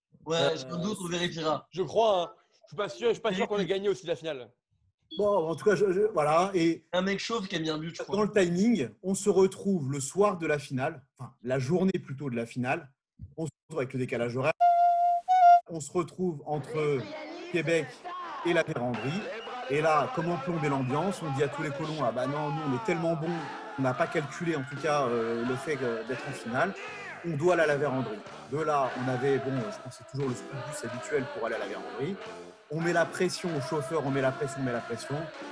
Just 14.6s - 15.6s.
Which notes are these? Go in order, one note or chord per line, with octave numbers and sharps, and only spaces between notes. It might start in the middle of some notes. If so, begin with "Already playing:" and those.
Already playing: F5
F#5
F5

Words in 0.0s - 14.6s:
Euh, sans doute, on vérifiera. Je crois. hein. Je suis pas sûr. Je suis pas sûr qu'on ait gagné aussi la finale. Bon, en tout cas, je- je- voilà. Et Un mec chauve qui a mis un but, je dans crois. le timing, on se retrouve le soir de la finale, enfin, la journée plutôt de la finale. On se retrouve avec le décalage horaire.